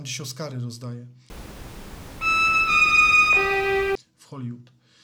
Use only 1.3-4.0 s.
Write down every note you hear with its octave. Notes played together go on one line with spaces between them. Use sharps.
E6
D#6
G4